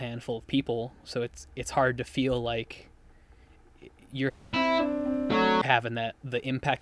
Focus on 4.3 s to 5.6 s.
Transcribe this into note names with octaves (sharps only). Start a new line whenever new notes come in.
C4 E4
D4
C4
F#3 A3